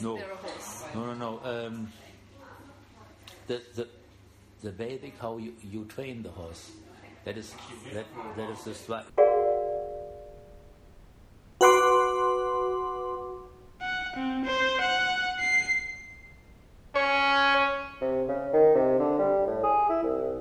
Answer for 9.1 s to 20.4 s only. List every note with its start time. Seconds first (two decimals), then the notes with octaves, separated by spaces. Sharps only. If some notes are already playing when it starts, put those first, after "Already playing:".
9.18 F#4 G#4 A#4 D5 F5 F#5
11.61 F#4 B4 F#5 C6 D6
13.82 F#5
14.16 C4
14.45 C5
14.81 F#5
15.40 C7
16.95 C#4 C#5
18.01 C3
18.28 C#3
18.53 D#3
18.75 C3
18.98 D3
19.19 G3
19.46 A2
19.63 G#4
19.89 E4
20.03 C2